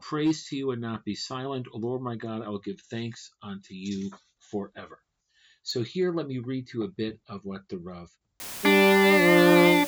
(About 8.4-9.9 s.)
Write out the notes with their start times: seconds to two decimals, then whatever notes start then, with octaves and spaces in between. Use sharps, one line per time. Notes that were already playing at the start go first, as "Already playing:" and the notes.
8.65 G3 D4
9.21 F3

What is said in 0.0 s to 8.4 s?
praise to you and not be silent, o Lord my God, I will give thanks unto you forever." So here, let me read to you a bit of what the Rav